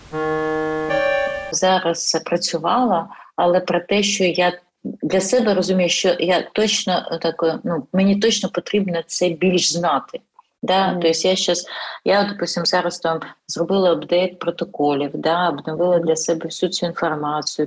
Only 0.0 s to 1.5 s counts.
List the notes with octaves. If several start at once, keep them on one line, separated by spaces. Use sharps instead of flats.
D#3
C#5 D5 G5